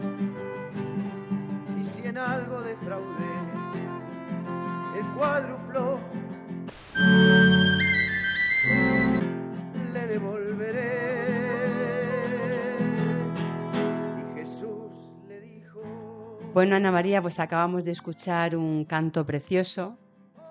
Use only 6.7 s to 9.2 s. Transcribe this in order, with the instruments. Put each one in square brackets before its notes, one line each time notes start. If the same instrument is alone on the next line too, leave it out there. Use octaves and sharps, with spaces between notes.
[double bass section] F#2 D3 F#3 A3 [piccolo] G6
[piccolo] C7
B6
A6
G6
B6
C7
[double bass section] C2 C3 F#3 A3 C4 [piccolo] B6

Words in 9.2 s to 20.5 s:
le devolveré. Y Jesús le dijo. Bueno, Ana María, pues acabamos de escuchar un canto precioso.